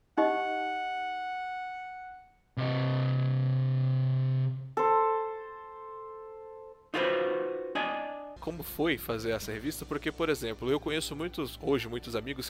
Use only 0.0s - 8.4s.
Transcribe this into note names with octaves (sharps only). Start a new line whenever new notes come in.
D#4 G4 D#5 F#5
C3 D#5
A4 C5
D#4 F4 F#4 G#4 B4 C5
D4 D5 D#5 G#5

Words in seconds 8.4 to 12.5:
como foi fazer essa revista, porque, por exemplo, eu conheço muitos, hoje, muitos amigos